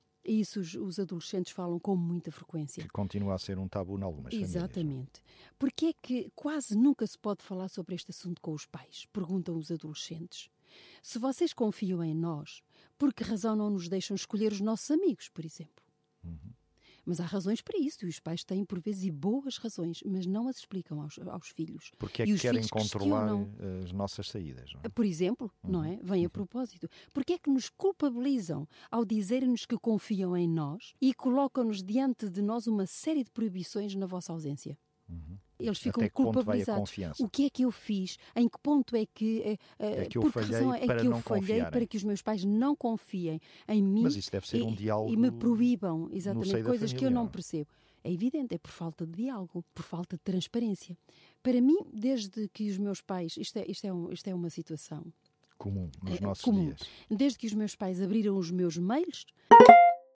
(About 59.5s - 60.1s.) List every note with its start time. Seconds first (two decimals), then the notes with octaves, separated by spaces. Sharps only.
59.51 A#4
59.60 B4
59.69 F5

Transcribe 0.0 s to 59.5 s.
E isso os, os, adolescentes falam com muita frequência. Que continua a ser um tabu em algumas famílias. Exatamente. Porque é que quase nunca se pode falar sobre este assunto com os pais? Perguntam os adolescentes. Se vocês confiam em nós, por que razão não nos deixam escolher os nossos amigos, por exemplo? Uhum. Mas há razões para isso, e os pais têm, por vezes, e boas razões, mas não as explicam aos, aos filhos. Porque é que querem controlar questionam. as nossas saídas, é? Por exemplo, uhum. não é? Vem a propósito. Porque é que nos culpabilizam ao dizerem-nos que confiam em nós e colocam-nos diante de nós uma série de proibições na vossa ausência? Uhum. Eles ficam Até que culpabilizados. O que é que eu fiz? Em que ponto é que, é, é que eu falhei razão é que eu falhei para que os meus pais não confiem em mim Mas isso deve ser e, um diálogo e me proíbam exatamente coisas que eu não percebo. É evidente, é por falta de diálogo, por falta de transparência. Para mim, desde que os meus pais, isto é, isto é, um, isto é uma situação comum nos nossos comum. dias. Desde que os meus pais abriram os meus mails